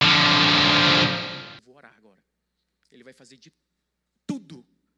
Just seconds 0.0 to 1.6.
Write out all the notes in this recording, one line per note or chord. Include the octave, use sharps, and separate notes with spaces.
D3 F3